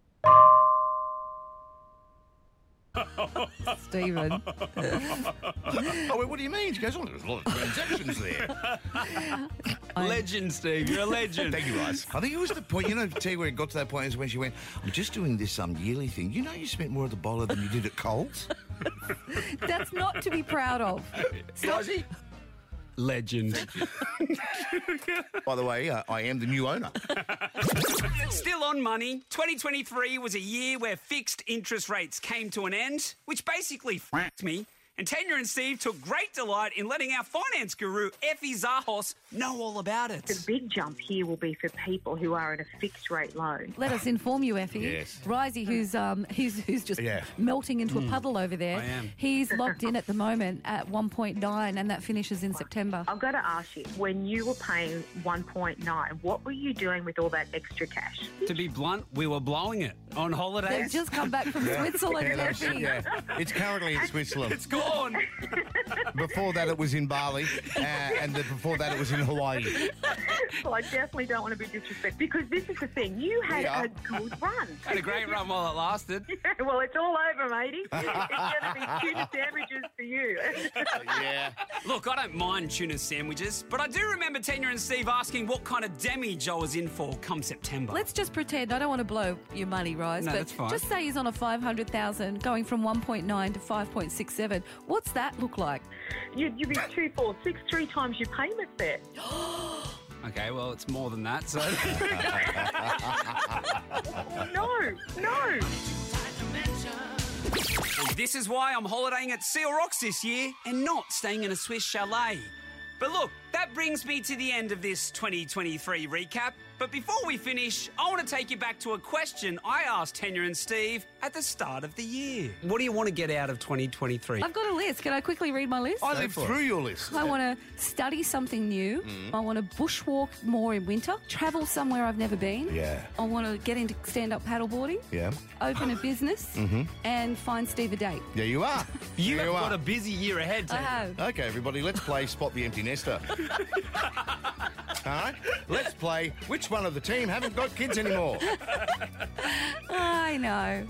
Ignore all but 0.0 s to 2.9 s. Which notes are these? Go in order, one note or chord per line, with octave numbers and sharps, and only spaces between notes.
D#5 C6 D6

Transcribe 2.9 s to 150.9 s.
Stephen. I went, What do you mean? She goes, Oh, there's a lot of transactions there. Legend, Steve. You're a legend. Thank you, guys. I think it was the point, you know, tell you where it got to that point is when she went, I'm just doing this um, yearly thing. You know, you spent more at the Bolo than you did at Coles? That's not to be proud of. Legend. By the way, uh, I am the new owner. Still on money, 2023 was a year where fixed interest rates came to an end, which basically f***ed me. And Tanya and Steve took great delight in letting our finance guru, Effie Zahos, know all about it. The big jump here will be for people who are in a fixed rate loan. Let us inform you, Effie. Yes. Ryzy, who's um, he's who's just Yeah. melting into a puddle over there. I am. He's locked in at the moment at 1.9, and that finishes in September. I've got to ask you, when you were paying 1.9, what were you doing with all that extra cash? To be blunt, we were blowing it on They've holidays. just come back from Switzerland, Effie. It's currently in Switzerland. It's gone. Before that, it was in Bali, uh, and the, before that, it was in Hawaii. Well, I definitely don't want to be disrespectful because this is the thing. You had Yeah. a good run. Had a great run while it lasted. well, it's all over, matey. It's going to be tuna sandwiches for you. Yeah. Look, I don't mind tuna sandwiches, but I do remember Tanya and Steve asking what kind of damage I was in for come September. Let's just pretend. I don't want to blow your money, Rise, No, but that's fine. just say he's on a 500,000 going from 1.9 to 5.67. What's that look like? You'd, you'd be two, four, six, three times your payment there. Okay, well, it's more than that, so. No, no. this is why I'm holidaying at Seal Rocks this year and not staying in a Swiss chalet. But look, that that brings me to the end of this 2023 recap. But before we finish, I want to take you back to a question I asked Tanya and Steve at the start of the year. What do you want to get out of 2023? I've got a list. Can I quickly read my list? I lived through your list. I want to study something new. Mm. I want to bushwalk more in winter, travel somewhere I've never been. Yeah. I want to get into stand up paddleboarding, Yeah. open a business, and find Steve a date. There you are. you there have you got are. a busy year ahead, I have. Okay, everybody, let's play Spot the Empty Nester. All right, let's play Which one of the team haven't got kids anymore? I know.